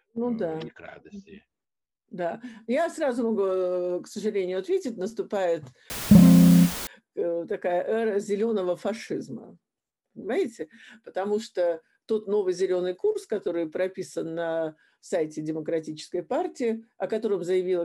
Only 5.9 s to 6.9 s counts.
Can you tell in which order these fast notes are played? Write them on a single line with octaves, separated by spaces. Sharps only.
G#3 F3 B3 C4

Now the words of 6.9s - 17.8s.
э, такая эра зеленого фашизма. Понимаете? Потому что тот новый зеленый курс, который прописан на сайте Демократической партии, о котором заявила,